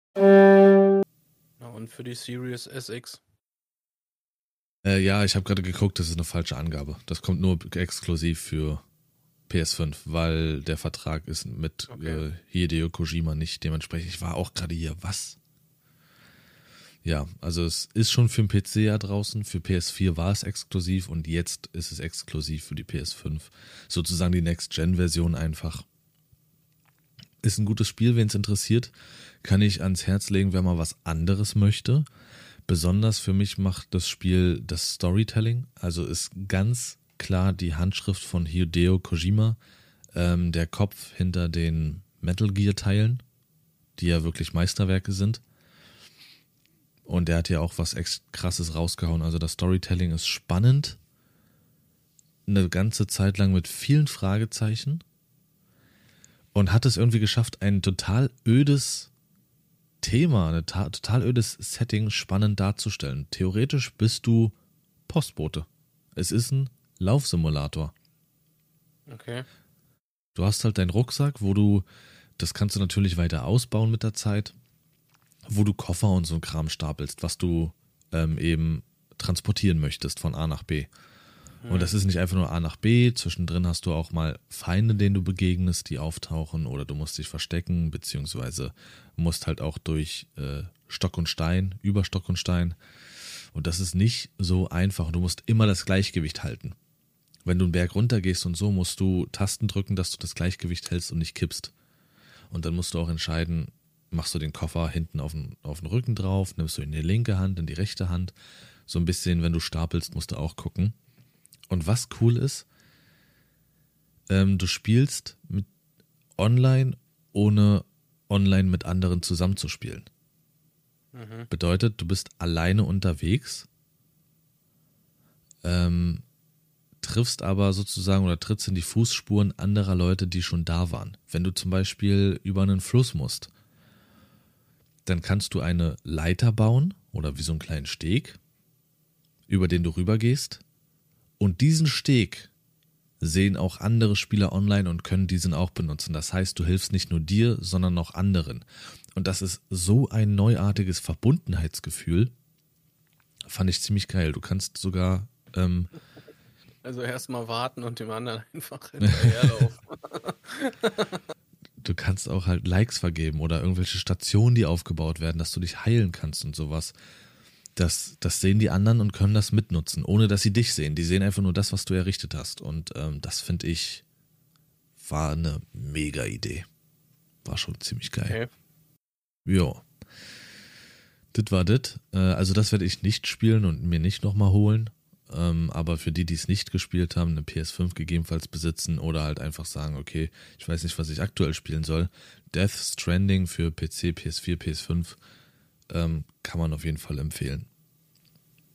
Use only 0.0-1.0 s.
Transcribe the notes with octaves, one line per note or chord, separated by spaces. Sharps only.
G3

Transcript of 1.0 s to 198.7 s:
ja, und für die Series SX. Äh, ja, ich habe gerade geguckt, das ist eine falsche Angabe. Das kommt nur exklusiv für PS5, weil der Vertrag ist mit okay. äh, Hideo Kojima nicht dementsprechend. Ich war auch gerade hier, was? Ja, also es ist schon für den PC ja draußen, für PS4 war es exklusiv und jetzt ist es exklusiv für die PS5. Sozusagen die Next-Gen-Version einfach. Ist ein gutes Spiel, wen es interessiert, kann ich ans Herz legen, wer mal was anderes möchte. Besonders für mich macht das Spiel das Storytelling, also ist ganz klar die Handschrift von Hideo Kojima, ähm, der Kopf hinter den Metal Gear Teilen, die ja wirklich Meisterwerke sind. Und er hat ja auch was echt krasses rausgehauen. Also das Storytelling ist spannend. Eine ganze Zeit lang mit vielen Fragezeichen. Und hat es irgendwie geschafft, ein total ödes Thema, ein total ödes Setting spannend darzustellen. Theoretisch bist du Postbote. Es ist ein Laufsimulator. Okay. Du hast halt deinen Rucksack, wo du, das kannst du natürlich weiter ausbauen mit der Zeit, wo du Koffer und so ein Kram stapelst, was du ähm, eben transportieren möchtest von A nach B. Und das ist nicht einfach nur A nach B, zwischendrin hast du auch mal Feinde, denen du begegnest, die auftauchen oder du musst dich verstecken, beziehungsweise musst halt auch durch äh, Stock und Stein, über Stock und Stein. Und das ist nicht so einfach du musst immer das Gleichgewicht halten. Wenn du einen Berg runtergehst und so, musst du Tasten drücken, dass du das Gleichgewicht hältst und nicht kippst. Und dann musst du auch entscheiden, machst du den Koffer hinten auf den, auf den Rücken drauf, nimmst du in die linke Hand, in die rechte Hand. So ein bisschen, wenn du stapelst, musst du auch gucken. Und was cool ist, ähm, du spielst mit online, ohne online mit anderen zusammenzuspielen. Mhm. Bedeutet, du bist alleine unterwegs, ähm, triffst aber sozusagen oder trittst in die Fußspuren anderer Leute, die schon da waren. Wenn du zum Beispiel über einen Fluss musst, dann kannst du eine Leiter bauen oder wie so einen kleinen Steg, über den du rübergehst und diesen Steg sehen auch andere Spieler online und können diesen auch benutzen. Das heißt, du hilfst nicht nur dir, sondern auch anderen. Und das ist so ein neuartiges Verbundenheitsgefühl. Fand ich ziemlich geil. Du kannst sogar. Ähm, also erstmal warten und dem anderen einfach hinterherlaufen. du kannst auch halt Likes vergeben oder irgendwelche Stationen, die aufgebaut werden, dass du dich heilen kannst und sowas das, das sehen die anderen und können das mitnutzen, ohne dass sie dich sehen. Die sehen einfach nur das, was du errichtet hast. Und ähm, das finde ich war eine mega Idee. War schon ziemlich geil. Okay. Ja. Das war das. Äh, also das werde ich nicht spielen und mir nicht nochmal holen. Ähm, aber für die, die es nicht gespielt haben, eine PS5 gegebenenfalls besitzen oder halt einfach sagen, okay, ich weiß nicht, was ich aktuell spielen soll. Death Stranding für PC, PS4, PS5 ähm, kann man auf jeden Fall empfehlen.